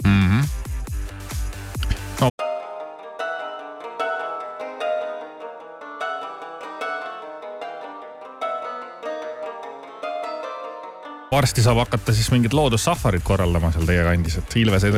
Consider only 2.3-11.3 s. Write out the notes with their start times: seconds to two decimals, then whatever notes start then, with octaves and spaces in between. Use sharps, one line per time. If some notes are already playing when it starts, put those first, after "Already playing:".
2.39 C3 D#5 F5
2.60 F3 G#3
2.80 D#3
2.99 G3 A#3
3.19 E3 E5 F#5
3.39 G#3 C4 D#4
3.59 D3
3.80 F3 A#3
4.00 C3 E5 F#5
4.19 E3 G#3
4.40 B2
4.60 G#3 C4 D#4
4.80 B2 D#5 F5
5.01 G#3 B3 D#4
5.21 D#3
5.40 F#3 A#3
5.60 E3
5.81 A3 D4
6.00 C#3 E5 F#5
6.21 E3 G3
6.42 E3
6.61 G3 C4 D#4
6.81 D3 E5 F#5
7.02 F3 A3
7.22 D#3
7.42 G#3 B3
7.61 E3 F5 G5
7.81 G3 A#3 D4
8.02 B2
8.21 G3 C4
8.41 B2 E5 F#5
8.62 F#3 B3
8.82 F3
9.03 A#3 D#4
9.22 B2
9.43 G3 A#3
9.63 C#3
9.83 F3 A3
10.02 D3 D#5 F5
10.22 F#3 B3 D#4 E5
10.43 F3 C5 D5
10.64 A#3 D#4
10.83 F#3
11.03 B3 D4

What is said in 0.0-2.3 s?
Mm -hmm. No